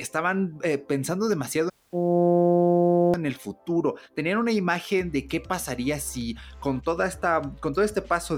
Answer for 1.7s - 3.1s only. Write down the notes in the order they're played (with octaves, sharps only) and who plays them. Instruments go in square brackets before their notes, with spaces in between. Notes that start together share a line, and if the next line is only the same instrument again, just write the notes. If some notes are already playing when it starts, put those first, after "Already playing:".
[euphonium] F3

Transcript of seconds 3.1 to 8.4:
en el futuro, tenían una imagen de qué pasaría si con toda esta, con todo este paso